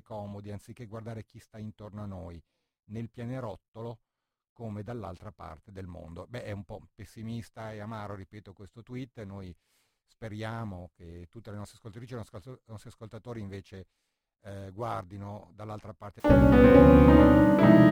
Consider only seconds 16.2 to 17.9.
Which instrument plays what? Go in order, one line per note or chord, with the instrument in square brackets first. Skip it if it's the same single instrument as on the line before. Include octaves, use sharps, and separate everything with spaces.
[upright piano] D4
[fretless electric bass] C2 A#2 G3 [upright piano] C#4
[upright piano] B3
C4
[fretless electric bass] D2 D3 F3 [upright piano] C#4
[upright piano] D#4
[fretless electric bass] B2 G3 C4 [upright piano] D4
[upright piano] E4
[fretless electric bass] C3 F3 G#3 [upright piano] D#4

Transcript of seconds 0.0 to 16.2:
comodi anziché guardare chi sta intorno a noi, nel pianerottolo come dall'altra parte del mondo. Beh, è un po' pessimista e amaro, ripeto, questo tweet, noi speriamo che tutte le nostre ascoltatrici e i nostri ascoltatori invece eh, guardino dall'altra parte